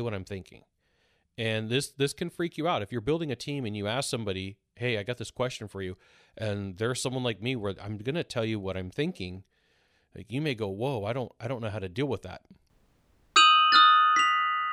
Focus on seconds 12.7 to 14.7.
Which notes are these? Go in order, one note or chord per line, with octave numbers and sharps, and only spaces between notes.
D#6 E6 G6 D#7 F7 F#7
D#6 F6 F#6 A6
B6 F7